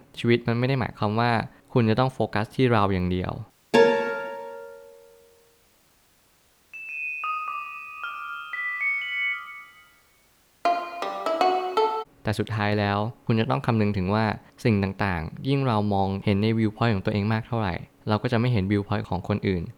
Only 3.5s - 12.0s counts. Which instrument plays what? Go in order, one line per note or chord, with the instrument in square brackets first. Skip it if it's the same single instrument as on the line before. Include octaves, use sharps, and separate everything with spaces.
[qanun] A#4 C#5 A5
[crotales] E7
D#7
D#6
D6
F6
B6
C#7
F#7
[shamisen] F4
G3
E4
F#4
A4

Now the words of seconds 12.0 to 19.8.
แต่สุดท้ายแล้วคุณจะต้องคำนึงถึงว่าสิ่งต่างๆ ยิ่งเรามองเห็นในวิวพอยต์ของตัวเองมากเท่าไหร่ เราก็จะไม่เห็น viewpoint ของคนอื่น